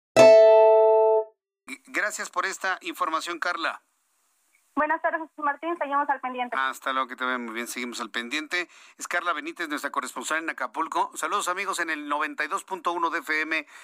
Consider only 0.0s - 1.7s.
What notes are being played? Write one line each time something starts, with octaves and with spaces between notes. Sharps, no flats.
A4 E5